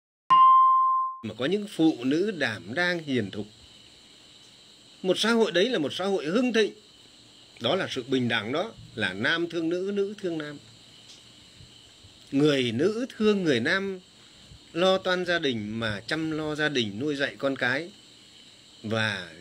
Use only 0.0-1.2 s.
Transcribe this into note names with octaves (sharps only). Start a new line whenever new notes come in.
C6